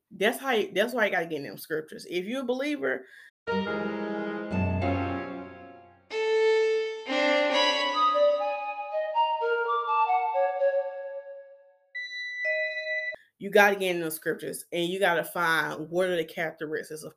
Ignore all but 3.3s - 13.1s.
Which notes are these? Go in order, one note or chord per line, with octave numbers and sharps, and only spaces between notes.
G3 A#4 D#5
E3 F3 G#3
F#2 B2 A5
G3 C4 C#4 F4 F#4 F5
A4
C4 D4
C#5 B5
D#6
D5
G#5
D#5
A#5
A#4
D6
A5
F#5
C#5
C#5
B6
D#5